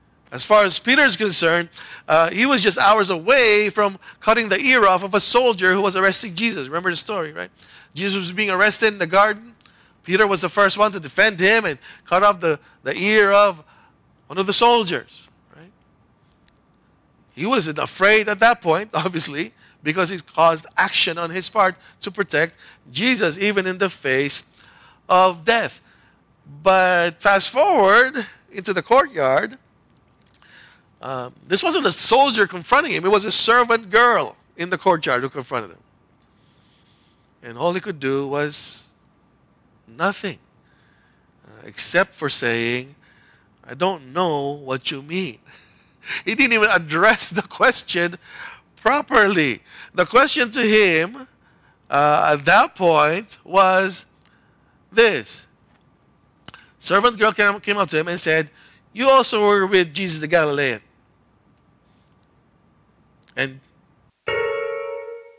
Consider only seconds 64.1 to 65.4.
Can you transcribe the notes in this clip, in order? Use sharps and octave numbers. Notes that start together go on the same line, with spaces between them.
A4 A#4 C#5